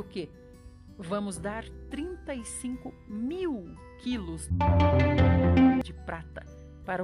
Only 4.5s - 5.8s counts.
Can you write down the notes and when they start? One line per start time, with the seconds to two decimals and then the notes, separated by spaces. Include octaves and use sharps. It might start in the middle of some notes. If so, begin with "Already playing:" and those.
Already playing: F2
4.61 D4
4.67 F2
4.80 D4
4.93 C3
4.99 D4
5.18 F2 C4
5.44 F3
5.57 C4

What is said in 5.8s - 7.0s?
de prata para